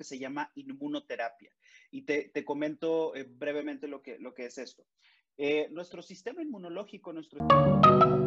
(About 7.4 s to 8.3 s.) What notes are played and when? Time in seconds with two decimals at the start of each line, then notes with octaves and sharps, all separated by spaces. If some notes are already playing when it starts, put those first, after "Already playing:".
Already playing: D#2 A#3
7.50 D3 C#5
7.66 G3
7.83 B2 D#5
8.01 G3 E5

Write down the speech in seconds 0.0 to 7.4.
se llama inmunoterapia. Y te, te comento brevemente lo que, lo que es esto. nuestro sistema inmunológico, nuestro